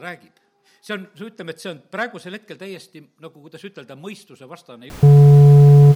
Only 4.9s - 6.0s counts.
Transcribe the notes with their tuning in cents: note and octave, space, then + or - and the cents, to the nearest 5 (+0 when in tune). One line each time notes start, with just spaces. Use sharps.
D3 -40